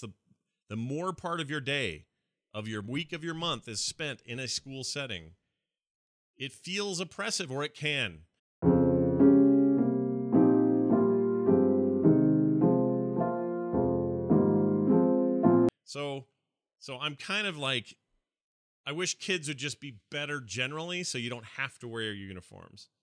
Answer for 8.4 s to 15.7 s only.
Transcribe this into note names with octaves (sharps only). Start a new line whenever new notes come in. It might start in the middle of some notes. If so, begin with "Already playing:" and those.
F2 C#3 F3 C4
C#3 G#3 C#4 G4
C3 G3 A#3
A#2 F3 C4 D#4 G4
A#2 G3 A#3 F4
G2 F3 G#3 C4 G4
C3 D#3 G#3 D#4
C3 F3 G#3
F3 A#3 F4
F2 C3 F3 G#3
G#2 D#3 G3 A#3 F4
F3 G#3 C4
A#2 F3 C4 F4